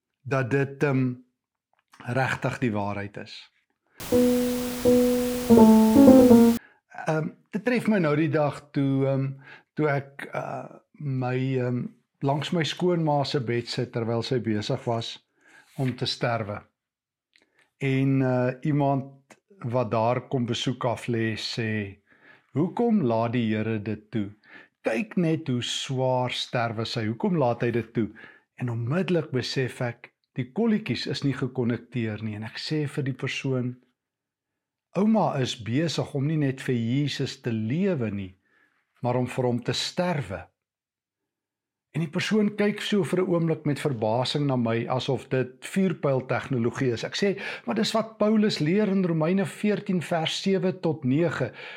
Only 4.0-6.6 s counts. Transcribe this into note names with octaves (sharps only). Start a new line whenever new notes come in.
B3
B3
A#3
A3
C#4
C4
B3
A#3